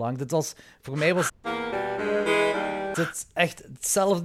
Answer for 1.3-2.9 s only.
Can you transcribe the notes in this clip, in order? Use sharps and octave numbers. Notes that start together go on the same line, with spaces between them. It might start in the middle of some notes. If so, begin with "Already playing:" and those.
E2 A#3
B2 G3
G2 G#3
E3 G#3
D#2 G3